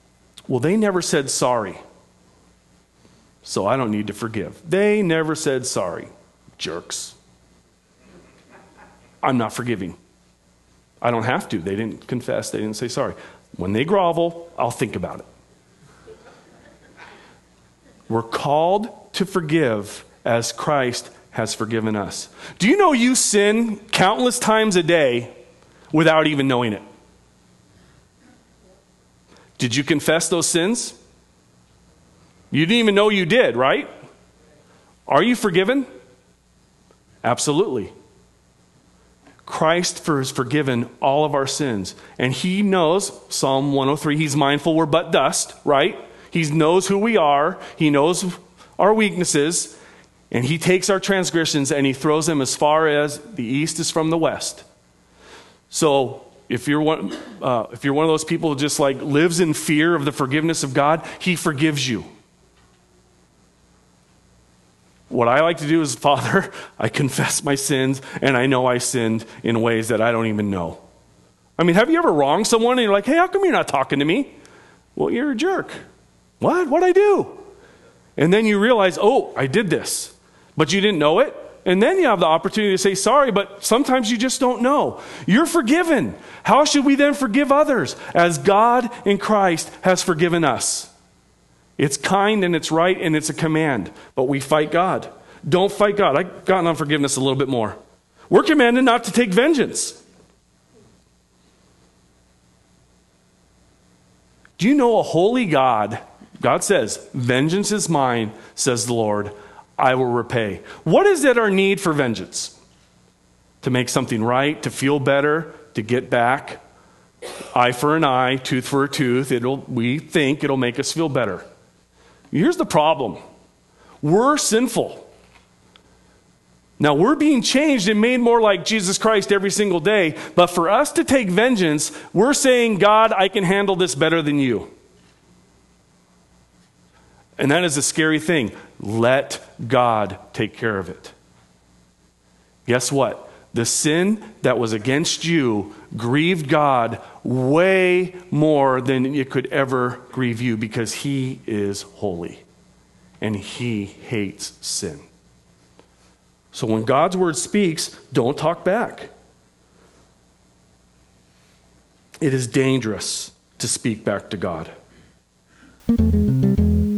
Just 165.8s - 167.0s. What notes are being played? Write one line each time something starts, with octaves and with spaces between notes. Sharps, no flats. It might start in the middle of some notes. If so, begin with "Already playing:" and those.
A#3
E2 A3
G#3
C3
G3
E2 G#3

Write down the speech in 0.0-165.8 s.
Well, they never said sorry. So I don't need to forgive. They never said sorry. Jerks. I'm not forgiving. I don't have to. They didn't confess, they didn't say sorry. When they grovel, I'll think about it. We're called to forgive as Christ has forgiven us. Do you know you sin countless times a day without even knowing it? Did you confess those sins? You didn't even know you did, right? Are you forgiven? Absolutely. Christ has forgiven all of our sins. And he knows, Psalm 103, he's mindful we're but dust, right? He knows who we are, he knows our weaknesses, and he takes our transgressions and he throws them as far as the east is from the west. So if you're one, uh, if you're one of those people who just like lives in fear of the forgiveness of God, he forgives you. What I like to do is, Father, I confess my sins and I know I sinned in ways that I don't even know. I mean, have you ever wronged someone and you're like, hey, how come you're not talking to me? Well, you're a jerk. What? What'd I do? And then you realize, oh, I did this but you didn't know it. And then you have the opportunity to say sorry, but sometimes you just don't know. You're forgiven. How should we then forgive others? As God in Christ has forgiven us. It's kind and it's right and it's a command, but we fight God. Don't fight God. I've gotten on forgiveness a little bit more. We're commanded not to take vengeance. Do you know a holy God? God says, Vengeance is mine, says the Lord. I will repay. What is it our need for vengeance? To make something right, to feel better, to get back. Eye for an eye, tooth for a tooth. It'll, we think it'll make us feel better. Here's the problem we're sinful. Now, we're being changed and made more like Jesus Christ every single day, but for us to take vengeance, we're saying, God, I can handle this better than you. And that is a scary thing. Let God take care of it. Guess what? The sin that was against you grieved God way more than it could ever grieve you because He is holy and He hates sin. So when God's word speaks, don't talk back. It is dangerous to speak back to God